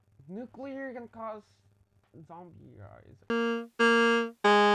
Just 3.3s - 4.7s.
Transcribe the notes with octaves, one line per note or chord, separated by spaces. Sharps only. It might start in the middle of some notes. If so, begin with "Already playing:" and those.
Already playing: A#3
A#3
G#3